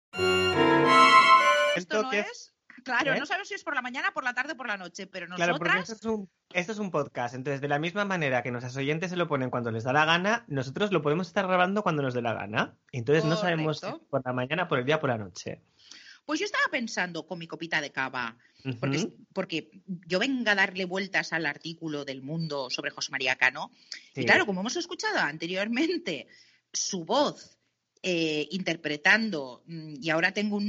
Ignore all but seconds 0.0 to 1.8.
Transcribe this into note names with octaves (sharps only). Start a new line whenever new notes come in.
F#2 F#4 F6
D3 C4 E4 A#4
E5 C6 C#6 E6 F6
D5 F#6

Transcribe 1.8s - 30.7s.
esto no que- es. Claro, ¿Eh? no sabemos si es por la mañana, por la tarde, por la noche, pero Claro, porque nosotras. esto es, un, esto es un podcast. Entonces, de la misma manera que nuestros oyentes se lo ponen cuando les da la gana, nosotros lo podemos estar grabando cuando nos dé la gana. Entonces, no sabemos si Correcto. es por la mañana, por el día, por la noche. Pues yo estaba pensando con mi copita de cava, porque, porque yo venga a darle vueltas al artículo del mundo sobre José María Cano. Sí. Y claro, como hemos escuchado anteriormente, su voz eh, interpretando mm, y ahora tengo un